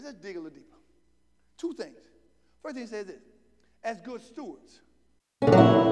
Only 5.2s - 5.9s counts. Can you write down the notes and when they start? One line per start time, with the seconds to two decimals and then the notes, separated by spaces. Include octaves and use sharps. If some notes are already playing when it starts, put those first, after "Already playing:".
5.42 C#4
5.47 D3
5.52 F#3
5.58 E4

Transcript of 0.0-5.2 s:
Let's dig a little deeper. Two things. First thing he says this as good stewards,